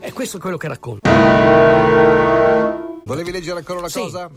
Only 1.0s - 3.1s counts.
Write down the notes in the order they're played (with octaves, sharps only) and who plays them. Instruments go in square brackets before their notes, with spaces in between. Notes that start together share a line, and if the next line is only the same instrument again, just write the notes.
[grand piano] G1 C2 D#5 [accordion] D#3 A3 [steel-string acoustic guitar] E4 F4